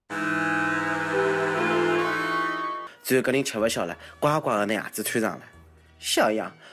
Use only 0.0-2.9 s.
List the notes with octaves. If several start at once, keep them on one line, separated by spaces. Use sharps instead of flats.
G#2 E3
G4 B4
A3 F4
E3 D#4 C#6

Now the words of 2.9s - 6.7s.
最后搿人吃勿消了，乖乖的拿牙子穿上了。小样，